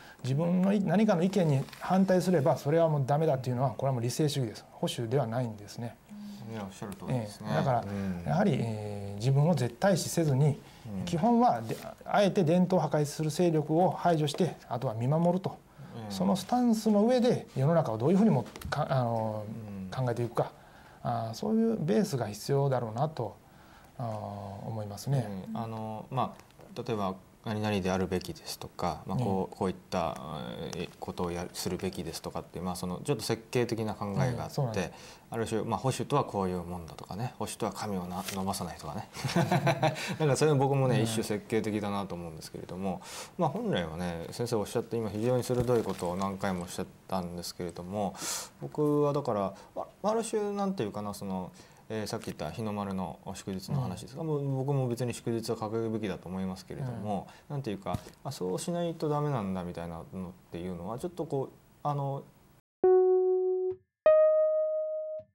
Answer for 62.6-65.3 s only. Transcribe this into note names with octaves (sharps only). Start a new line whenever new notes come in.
F#4
D#5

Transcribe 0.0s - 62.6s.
自分のい何かの意見に反対すればそれはもうダメだっていうのはこれはもう理性主義です。保守ではないんですね。いやおっしゃる通りえですね。えだからうん。やはり、えー自分を絶対視せずに、基本はであえて伝統を破壊する勢力を排除してあとは見守ると、うんそのスタンスの上で世の中をどういうふうにもかあの、うん。考えていくか。あーそういうベースが必要だろうなと思いますね。うん。あのまあ例えば何々であるべきですとか、まあ、こうこういったえーことをやるするべきですとかって、まあ、そのちょっと設計的な考えがあって、うんある種、まあ、保守とはこういうもんだとかね保守とは神をな伸ばさないとかね。だからそれは僕もね、一種設計的だなと思うんですけれども、まあ、本来はね先生おっしゃって今非常に鋭いことを何回もおっしゃったんですけれども僕はだからあある種なんていうかなその。えーさっき言った日の丸の祝日の話ですが、もう僕も別に祝日は掲げるべきだと思いますけれども、なんていうかあそうしないとダメなんだみたいなのっていうのはちょっとこうあの